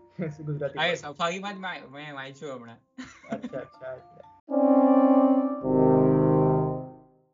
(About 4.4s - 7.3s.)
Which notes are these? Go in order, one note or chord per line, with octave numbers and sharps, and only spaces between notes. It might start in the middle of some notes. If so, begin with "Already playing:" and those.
C4 C#4 D#4 D5
G#1 C3 D#3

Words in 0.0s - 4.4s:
ગુજરાતી અરે સફારીમાં જ મેં વાંચ્યું હમણાં. અચ્છા અચ્છા